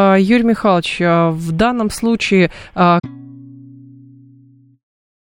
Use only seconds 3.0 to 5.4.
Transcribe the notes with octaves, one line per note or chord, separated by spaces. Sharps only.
B2 C#4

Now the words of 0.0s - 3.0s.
Юрий Михайлович, а в данном случае а,